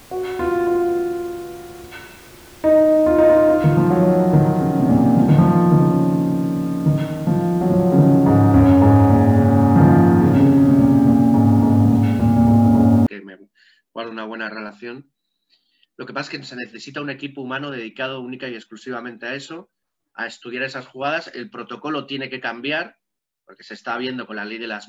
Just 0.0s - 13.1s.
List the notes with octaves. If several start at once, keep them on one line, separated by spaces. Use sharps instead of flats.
F#4
F4
F4
D#4
F4
D#4
F4
F4
D#3
F3
F#3
D#3
C#3
C3
A#2
F3
D#3
F3
D#3
C#3
D#3
F3
F#3
F3
C#3
D#3
G#2
F#2
G#2
A#2
C#3
F3
D#3
C#3
C3
C#3
C#3
C3
A#2
A#2
G#2
G#2
G#2
A#2
A#2
C3
A#2
G#2
F#2
G#2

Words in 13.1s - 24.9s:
que me guardo una buena relación. Lo que pasa es que se necesita un equipo humano dedicado única y exclusivamente a eso, a estudiar esas jugadas. El protocolo tiene que cambiar, porque se está viendo con la ley de las